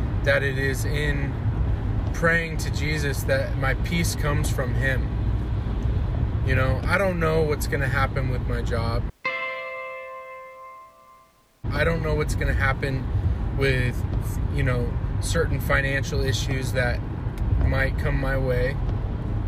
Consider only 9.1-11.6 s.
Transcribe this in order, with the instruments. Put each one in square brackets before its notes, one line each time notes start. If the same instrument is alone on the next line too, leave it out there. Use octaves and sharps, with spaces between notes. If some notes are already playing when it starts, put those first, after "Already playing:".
[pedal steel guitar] C5 D5 E5